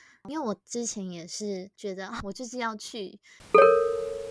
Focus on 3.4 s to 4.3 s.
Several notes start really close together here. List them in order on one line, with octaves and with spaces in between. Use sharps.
A4 C#5 A#4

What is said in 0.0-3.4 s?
因为我之前也是觉得我就是要去